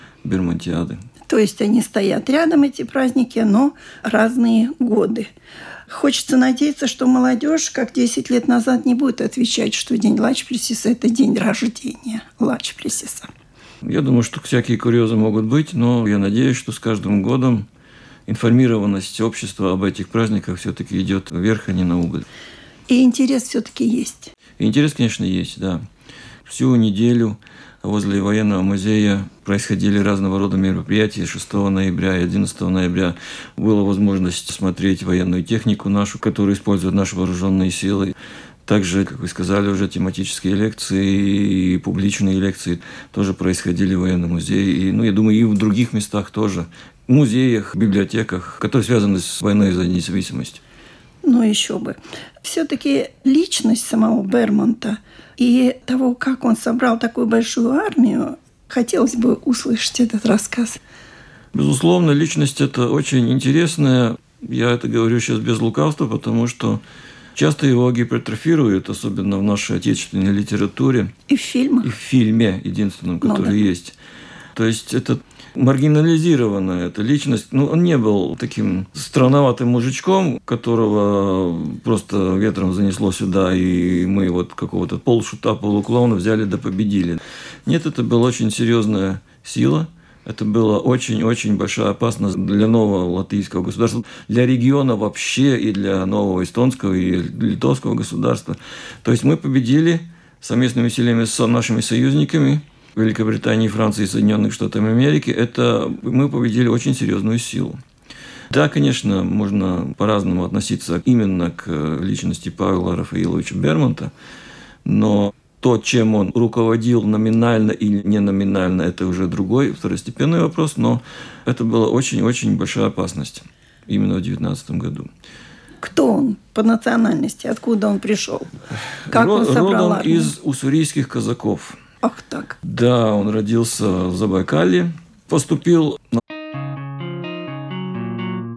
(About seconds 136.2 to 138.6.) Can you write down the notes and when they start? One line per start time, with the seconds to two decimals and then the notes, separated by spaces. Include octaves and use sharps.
136.30 D#4
136.54 C#3
136.77 C#3
137.00 F3
137.24 D#4
137.47 C#3
137.71 F#3
137.95 A#2
138.19 F#3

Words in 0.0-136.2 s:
Бермонтиады. То есть они стоят рядом, эти праздники, но разные годы. Хочется надеяться, что молодежь, как 10 лет назад, не будет отвечать, что День Лачплесиса– это день рождения Лачплесиса. Я думаю, что всякие курьезы могут быть, но я надеюсь, что с каждым годом информированность общества об этих праздниках все-таки идет вверх, а не на убыль. И интерес все-таки есть. Интерес, конечно, есть, да. Всю неделю возле военного музея происходили разного рода мероприятия. 6 ноября и 11 ноября была возможность смотреть военную технику нашу, которую используют наши вооруженные силы. Также, как вы сказали, уже тематические лекции и публичные лекции тоже происходили в военном музее. И, ну, я думаю, и в других местах тоже музеях, библиотеках, которые связаны с войной за независимость. Ну, еще бы. Все-таки личность самого Бермонта и того, как он собрал такую большую армию, хотелось бы услышать этот рассказ. Безусловно, личность это очень интересная. Я это говорю сейчас без лукавства, потому что часто его гипертрофируют, особенно в нашей отечественной литературе. И в фильмах. И в фильме, единственном, который ну, да. есть. То есть это маргинализированная эта личность. Ну, он не был таким странноватым мужичком, которого просто ветром занесло сюда, и мы вот какого-то полшута, полуклоуна взяли да победили. Нет, это была очень серьезная сила, это была очень-очень большая опасность для нового латвийского государства, для региона вообще и для нового эстонского и литовского государства. То есть мы победили совместными усилиями с нашими союзниками– Великобритании, Франции и Соединенных Штатов Америки, это мы победили очень серьезную силу. Да, конечно, можно по-разному относиться именно к личности Павла Рафаиловича Бермонта, но то, чем он руководил номинально или не номинально, это уже другой второстепенный вопрос, но это была очень-очень большая опасность именно в 19 году. Кто он по национальности? Откуда он пришел? Как Ро- он собрал Родом армию? из уссурийских казаков. Ах так. Да, он родился в Забайкале, поступил на